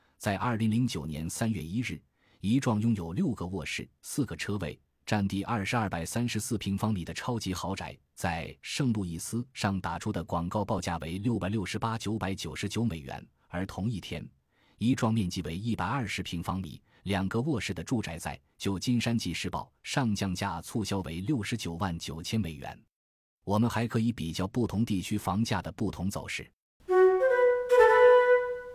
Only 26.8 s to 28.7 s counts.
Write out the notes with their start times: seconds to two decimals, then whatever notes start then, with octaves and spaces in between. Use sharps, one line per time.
26.89 F#4
27.20 C5
27.30 B4
27.70 B4
27.79 A4
27.89 B4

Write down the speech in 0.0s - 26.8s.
在二零零九年三月一日，一幢拥有六个卧室、四个车位、占地二十二百三十四平方米的超级豪宅，在圣路易斯上打出的广告报价为六百六十八九百九十九美元。而同一天，一幢面积为一百二十平方米、两个卧室的住宅在旧金山纪事报上降价促销为六十九万九千美元。我们还可以比较不同地区房价的不同走势，